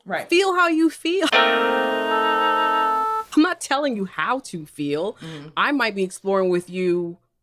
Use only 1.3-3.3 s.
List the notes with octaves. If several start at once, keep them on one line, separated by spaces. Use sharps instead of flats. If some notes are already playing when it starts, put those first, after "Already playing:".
A3 A#3 C4 D#4 A#4
A4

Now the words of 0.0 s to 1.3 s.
Right. Feel how you feel.